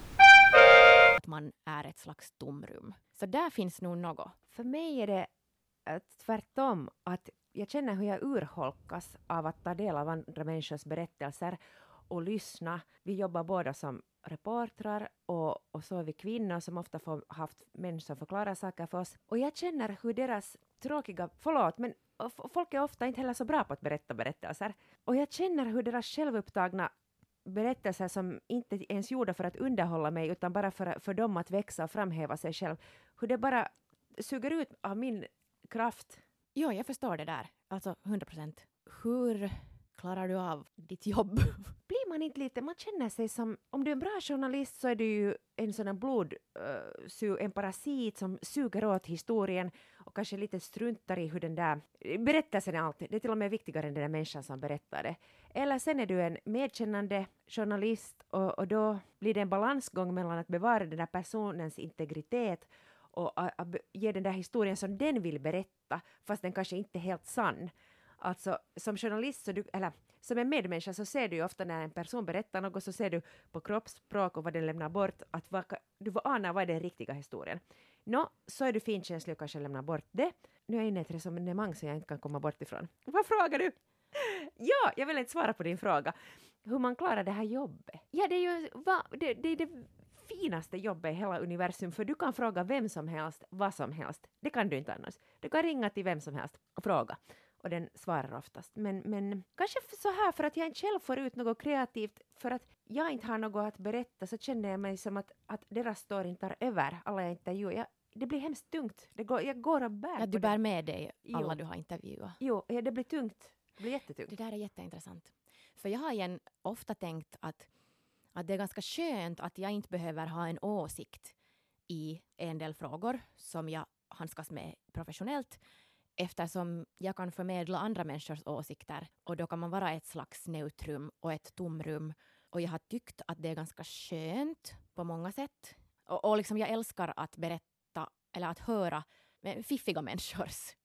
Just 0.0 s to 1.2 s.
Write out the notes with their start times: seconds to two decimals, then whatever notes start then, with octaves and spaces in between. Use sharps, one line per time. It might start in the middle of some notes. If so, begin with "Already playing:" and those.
0.20 G5
0.54 A#4 C5 C#5 D#5 F5